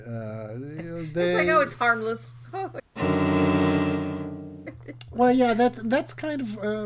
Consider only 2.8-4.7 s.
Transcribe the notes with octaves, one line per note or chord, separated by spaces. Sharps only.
F#2 D3 D#3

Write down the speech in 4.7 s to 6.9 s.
well, yeah, that's that's kind of uh,